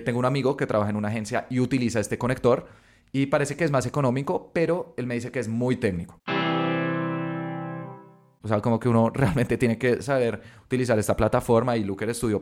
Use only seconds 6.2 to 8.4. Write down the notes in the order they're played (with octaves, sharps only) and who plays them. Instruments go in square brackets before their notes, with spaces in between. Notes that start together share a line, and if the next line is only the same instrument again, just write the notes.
[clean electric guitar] C3 E3 G3 C4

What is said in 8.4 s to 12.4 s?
O sea, como que uno realmente tiene que saber utilizar esta plataforma y Looker Studio